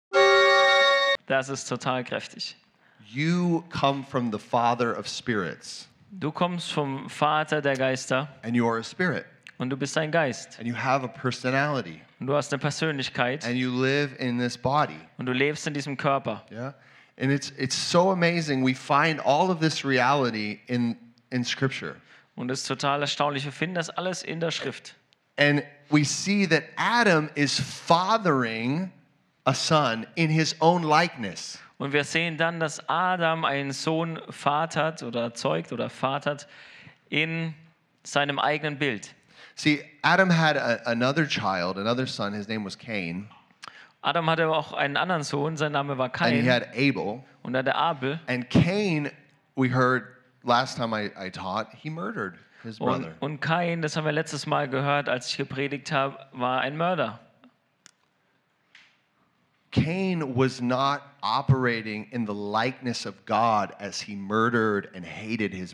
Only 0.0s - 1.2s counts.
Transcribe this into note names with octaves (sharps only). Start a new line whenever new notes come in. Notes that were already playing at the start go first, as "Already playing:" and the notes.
G4 C#5 F6 A#6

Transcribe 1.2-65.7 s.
Das ist total kräftig. You come from the Father of spirits, Du kommst vom Vater der Geister and you are a spirit, und du bist ein Geist. and you have a personality, Und du hast eine Persönlichkeit and you live in this body. und du lebst in diesem Körper. Yeah, and it's it's so amazing. We find all of this reality in in Scripture, Und es ist total erstaunlich. Wir finden das alles in der Schrift. and we see that Adam is fathering a son in his own likeness. Und wir sehen dann, dass Adam einen Sohn vatert oder zeugt oder vatert in seinem eigenen Bild. See, Adam had a, another child, another son. His name was Cain, Adam hatte auch einen anderen Sohn, sein Name war and he had Abel. und er hatte Abel. And Cain, we heard last time I, I taught, he murdered his Und, brother. und Kain, das haben wir letztes Mal gehört, als ich gepredigt habe, war ein Mörder. Cain was not operating in the likeness of God as he murdered and hated his